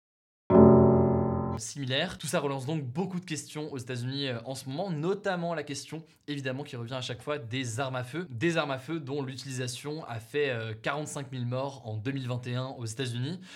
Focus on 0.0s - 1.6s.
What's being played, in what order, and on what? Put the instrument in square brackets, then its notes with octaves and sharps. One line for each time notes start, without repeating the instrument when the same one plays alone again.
[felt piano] F1 F#2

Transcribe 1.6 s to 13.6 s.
similaires. Tout ça relance donc beaucoup de questions aux États-Unis en ce moment, notamment la question évidemment qui revient à chaque fois des armes à feu. Des armes à feu dont l'utilisation a fait 45 000 morts en 2021 aux États-Unis.